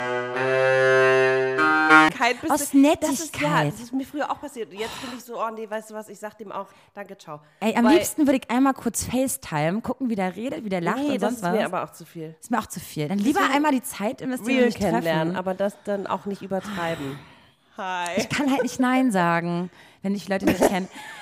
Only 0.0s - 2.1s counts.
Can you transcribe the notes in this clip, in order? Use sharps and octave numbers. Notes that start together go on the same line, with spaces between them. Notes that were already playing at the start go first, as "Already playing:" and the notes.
Already playing: B2
C3
D#3
D#3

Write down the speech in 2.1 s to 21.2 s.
Nettigkeit bist Aus du, Nettigkeit. Das ist, ja, das ist mir früher auch passiert. Und jetzt bin ich so, oh nee, weißt du was, ich sag dem auch, danke, ciao. Ey, am Weil- liebsten würde ich einmal kurz FaceTime, gucken, wie der redet, wie der lacht Nee, und das sonst ist mir was. aber auch zu viel. ist mir auch zu viel. Dann lieber einmal die Zeit investieren und kennenlernen, treffen. aber das dann auch nicht übertreiben. Hi. Ich kann halt nicht Nein sagen, wenn ich Leute nicht kenne.